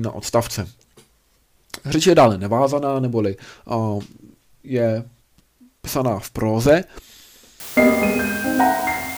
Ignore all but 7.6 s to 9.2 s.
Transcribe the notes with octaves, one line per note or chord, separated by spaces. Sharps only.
A#3 B3 G4 D#5 C7
G#3 D#7
G6
C4 D#4
E5 F#5 A#5
C7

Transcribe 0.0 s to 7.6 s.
na odstavce. Řeč je dále nevázaná, neboli je psaná v próze.